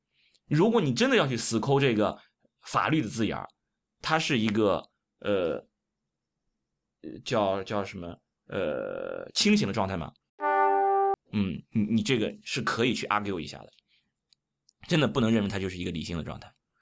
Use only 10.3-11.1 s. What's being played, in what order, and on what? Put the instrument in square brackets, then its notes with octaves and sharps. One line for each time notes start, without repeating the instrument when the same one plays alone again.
[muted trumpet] D4 [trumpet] G4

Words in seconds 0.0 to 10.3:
如果你真的要去死抠这个法律的字眼儿它是一个呃，叫叫什么呃清醒的状态嘛？